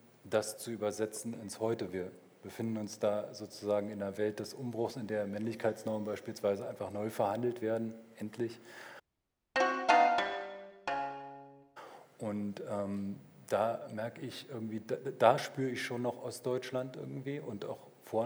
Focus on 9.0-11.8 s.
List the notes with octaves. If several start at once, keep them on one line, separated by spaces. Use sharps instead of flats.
C4 F#4
B3 D4 D#4 F5
G3
C#3